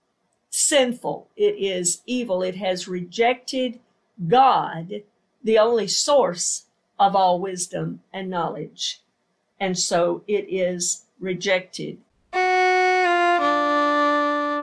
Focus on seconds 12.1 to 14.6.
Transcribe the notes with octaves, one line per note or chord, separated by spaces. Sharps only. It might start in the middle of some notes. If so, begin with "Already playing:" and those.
F#4
F4
D4